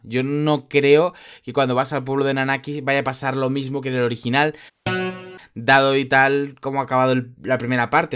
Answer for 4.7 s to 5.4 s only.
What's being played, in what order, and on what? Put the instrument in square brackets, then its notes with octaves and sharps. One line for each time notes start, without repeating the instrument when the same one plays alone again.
[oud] F#3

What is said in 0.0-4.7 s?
Yo no creo que cuando vas al pueblo de Nanaki vaya a pasar lo mismo que en el original,